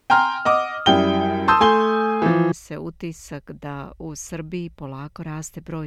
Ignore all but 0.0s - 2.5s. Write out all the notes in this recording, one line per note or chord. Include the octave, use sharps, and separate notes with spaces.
G5 G#5 A#5 C6 F6
D#5 F#5 D6 D#6
F#2 G3 E4 G5 G7
A5 C6 D#6 E6 G6
A3 G#5 C6 G7
E3 F3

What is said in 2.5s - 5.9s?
se utisak da u Srbiji polako raste broj